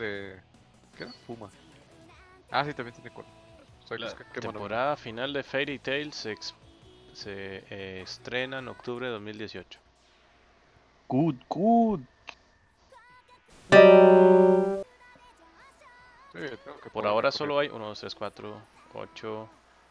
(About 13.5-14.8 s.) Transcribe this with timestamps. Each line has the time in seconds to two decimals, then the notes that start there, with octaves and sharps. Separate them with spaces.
13.72 F#3 G3 D5 D#5